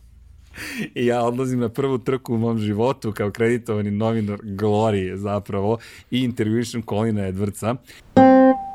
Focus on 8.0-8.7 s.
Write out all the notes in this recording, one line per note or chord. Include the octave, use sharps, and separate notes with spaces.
C4